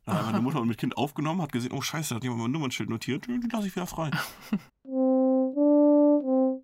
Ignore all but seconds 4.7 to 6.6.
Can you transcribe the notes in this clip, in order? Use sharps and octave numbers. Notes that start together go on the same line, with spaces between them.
C4
D4
C4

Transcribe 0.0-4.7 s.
Da hat einfach eine Mutter mit Kind aufgenommen, hat gesehen, oh scheiße, hat jemand mein Nummernschild notiert, die lasse ich wieder frei.